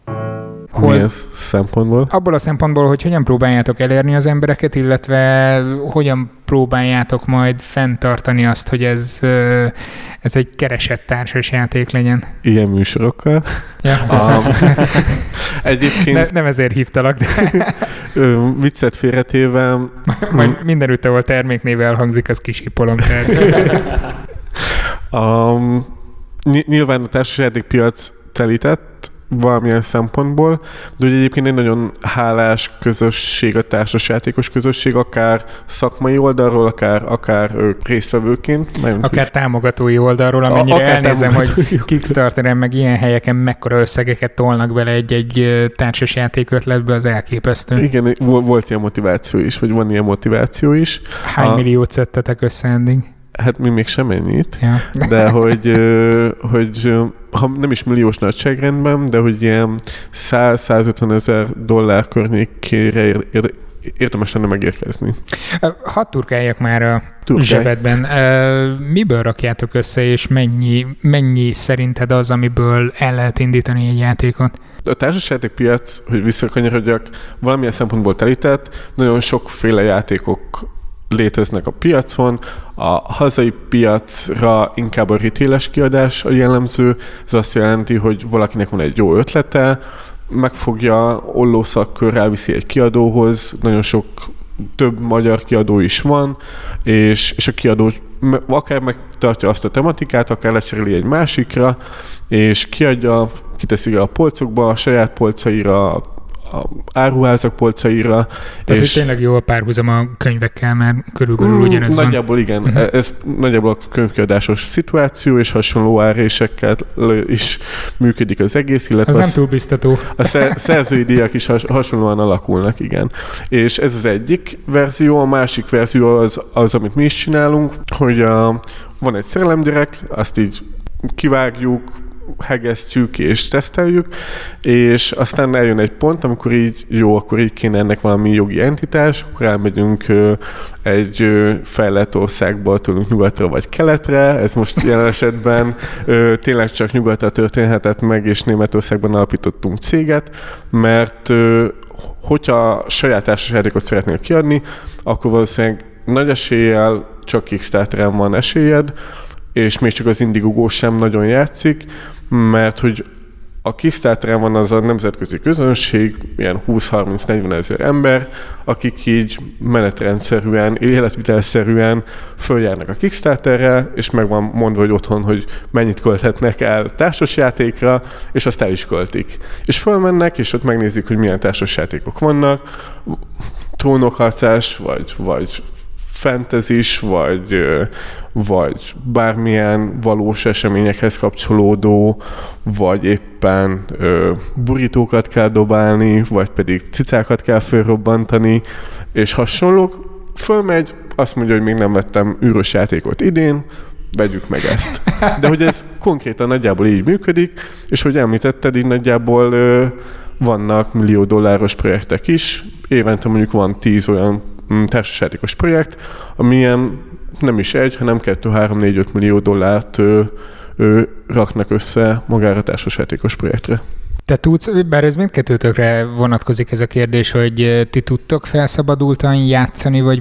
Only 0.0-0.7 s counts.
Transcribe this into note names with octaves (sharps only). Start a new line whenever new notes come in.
A2 E3 G3 C4 E4 A4